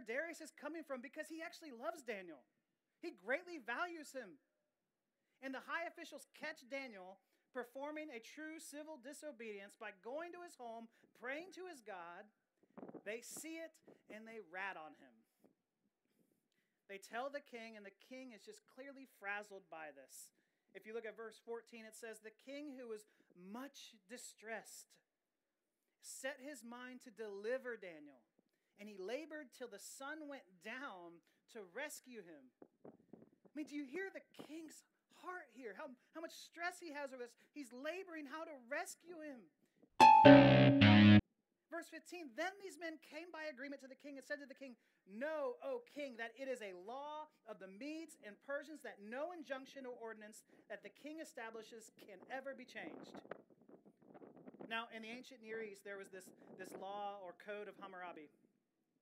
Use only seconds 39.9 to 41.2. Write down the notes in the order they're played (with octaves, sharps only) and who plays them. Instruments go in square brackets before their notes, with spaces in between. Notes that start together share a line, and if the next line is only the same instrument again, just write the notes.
[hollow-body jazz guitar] G#5 A5
[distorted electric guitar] C2 [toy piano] C#4 C#5 D5
[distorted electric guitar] G#2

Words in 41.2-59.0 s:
Verse 15 Then these men came by agreement to the king and said to the king, Know, O king, that it is a law of the Medes and Persians that no injunction or ordinance that the king establishes can ever be changed. Now, in the ancient Near East, there was this, this law or code of Hammurabi.